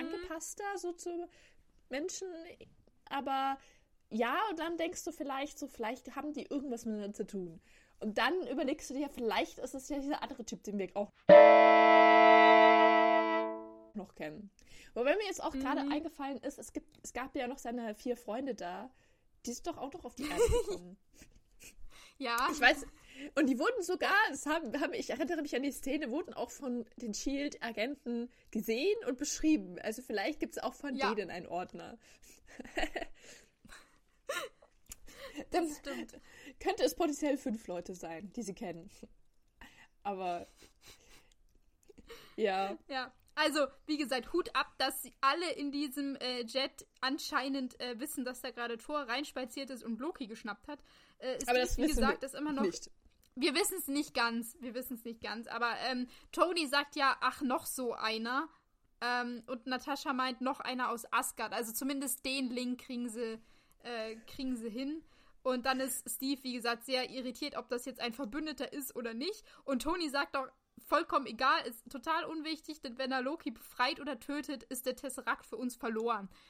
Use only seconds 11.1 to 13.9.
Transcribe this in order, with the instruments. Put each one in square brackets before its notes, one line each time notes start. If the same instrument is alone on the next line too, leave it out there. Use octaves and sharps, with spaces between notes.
[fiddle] A3 E4 [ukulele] D5 D#5 A#5 [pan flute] F5